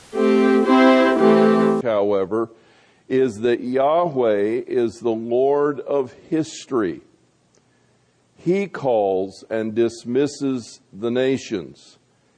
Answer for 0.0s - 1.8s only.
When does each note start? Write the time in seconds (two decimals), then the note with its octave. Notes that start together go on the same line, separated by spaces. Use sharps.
0.13 A3 C4 G4
0.65 C4 E4 G4 C5
1.17 E3 A3 C4 G4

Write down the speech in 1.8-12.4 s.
however, is that Yahweh is the Lord of history he calls and dismisses the nations.